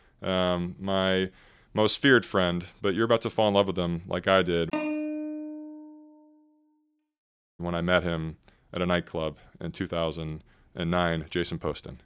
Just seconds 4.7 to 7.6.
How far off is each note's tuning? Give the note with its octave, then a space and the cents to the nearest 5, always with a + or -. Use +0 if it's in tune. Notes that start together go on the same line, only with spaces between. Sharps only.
D#4 -40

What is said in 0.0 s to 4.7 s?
um, my most feared friend, but you're about to fall in love with him like I did